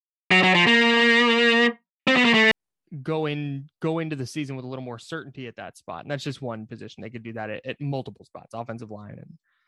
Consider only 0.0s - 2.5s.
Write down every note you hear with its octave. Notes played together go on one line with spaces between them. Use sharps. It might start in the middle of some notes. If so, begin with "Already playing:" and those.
F#3
F#3
F3
A#3
C4
B3
A#3
A3